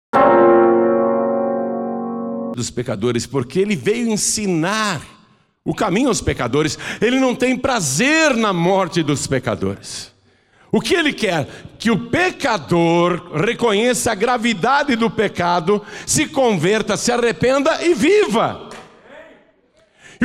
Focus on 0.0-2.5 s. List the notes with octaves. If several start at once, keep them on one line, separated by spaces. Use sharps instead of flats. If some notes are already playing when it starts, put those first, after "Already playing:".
A#2 C#3 F#3 C4